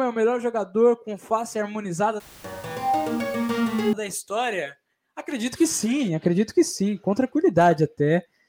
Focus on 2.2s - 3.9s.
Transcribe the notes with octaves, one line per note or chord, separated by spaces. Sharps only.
F#2
E3
C4
D#4
A#3
C#5
A#3
A#3
A3
G#4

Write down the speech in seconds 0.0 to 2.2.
é o melhor jogador com face harmonizada